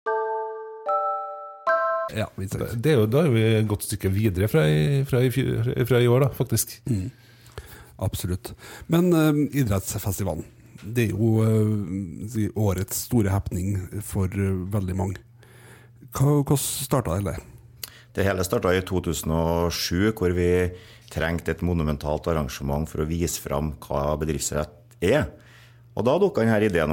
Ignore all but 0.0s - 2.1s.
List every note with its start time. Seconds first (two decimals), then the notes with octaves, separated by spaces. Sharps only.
0.06 A4 E5 A5 D6 G6
0.86 D5 G5 E6
1.67 E5 C6 E6 G6